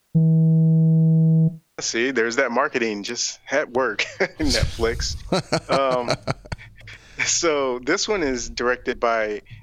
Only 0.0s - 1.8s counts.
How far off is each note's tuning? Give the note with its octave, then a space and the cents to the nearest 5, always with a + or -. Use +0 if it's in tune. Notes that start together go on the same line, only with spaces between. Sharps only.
E3 -40